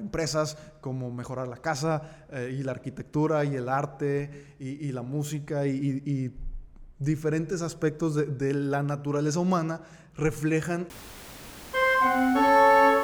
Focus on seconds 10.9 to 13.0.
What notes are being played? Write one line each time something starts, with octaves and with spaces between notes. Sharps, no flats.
C5 C6
C4 F#5
C#4 A4 C#5 C#6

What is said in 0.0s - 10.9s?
empresas, cómo mejorar la casa eh, y la arquitectura y el arte y, la música y, diferentes aspectos de, la naturaleza humana reflejan